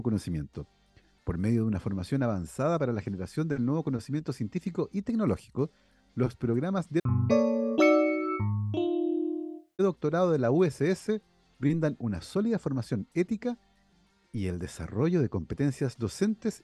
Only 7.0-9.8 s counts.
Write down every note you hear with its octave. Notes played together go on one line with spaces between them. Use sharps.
G2 B2
A#3 A4 C#5 D5
D#4 F#4 D5 E6 C#7
G#2
D#4 F4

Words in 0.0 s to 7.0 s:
conocimiento. Por medio de una formación avanzada para la generación del nuevo conocimiento científico y tecnológico, los programas de